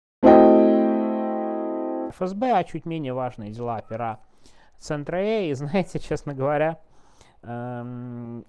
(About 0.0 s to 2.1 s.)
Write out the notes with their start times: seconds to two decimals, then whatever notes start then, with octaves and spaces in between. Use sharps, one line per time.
0.23 A3 C4 E4 F#4 D#5 G5